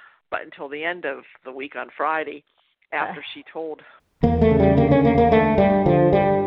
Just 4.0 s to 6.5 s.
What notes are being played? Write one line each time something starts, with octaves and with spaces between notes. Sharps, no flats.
E2 A#3
A3
C#3
G3
D3 A#3
C#4
E2 A#3
A#3
D3 A3
G2 G3
D3 F3
G2 G3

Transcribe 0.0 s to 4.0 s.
but until the end of the week on Friday, after she told